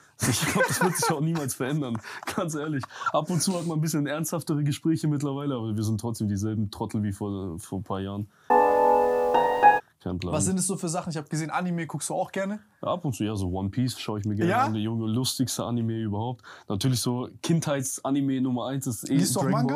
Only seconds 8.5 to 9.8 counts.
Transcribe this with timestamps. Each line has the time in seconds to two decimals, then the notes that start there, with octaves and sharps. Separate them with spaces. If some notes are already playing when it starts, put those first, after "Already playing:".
Already playing: G#3 B3 D4 A5
9.34 A#5
9.63 G#5